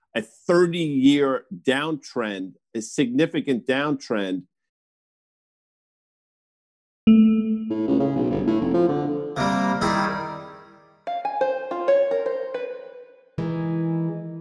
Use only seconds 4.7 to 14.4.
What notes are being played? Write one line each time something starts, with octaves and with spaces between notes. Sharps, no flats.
A3
A2
C#2
C#3
B1
G1
A2
F1
F3
D3
C3 G3 A#3
D#3 G3 E4 G#4
F5
G#5
C5
F4
C#5
A#4
C5
B4
D#3 E3 G#3